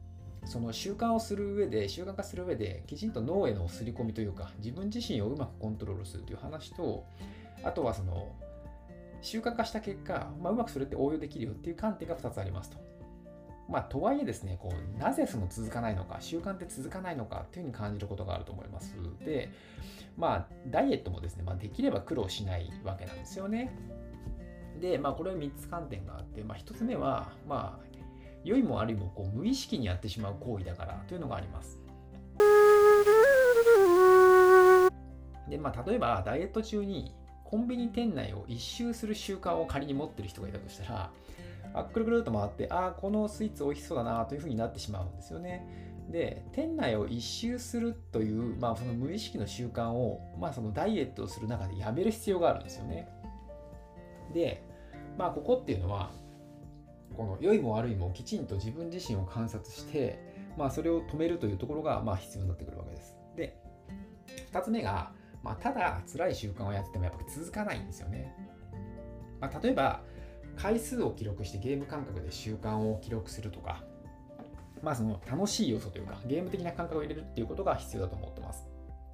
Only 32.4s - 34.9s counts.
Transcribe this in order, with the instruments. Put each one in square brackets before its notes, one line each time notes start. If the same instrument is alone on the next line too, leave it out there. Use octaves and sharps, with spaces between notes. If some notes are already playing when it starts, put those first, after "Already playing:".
Already playing: [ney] G#4
G#4
A4
C#5
C5
B4
A#4
A#4
G4
F4
F#4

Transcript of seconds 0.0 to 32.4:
その習慣をする上で習慣化する上できちんと脳への刷り込みというか自分自身をうまくコントロールするという話とあとはその 習慣化した結果、まあ、うまくそれって応用できるよっていう観点が2つありますと。まあ、とはいえですね、こうなぜその続かないのか、習慣って続かないのかっていうふうに感じることがあると思います。で、まあ、ダイエットもですね、まあ、できれば苦労しないわけなんですよね。で、まあ、これは3つ観点があって、まあ、1つ目は、まあ、良いも悪いもこう無意識にやってしまう行為だからというのがあります。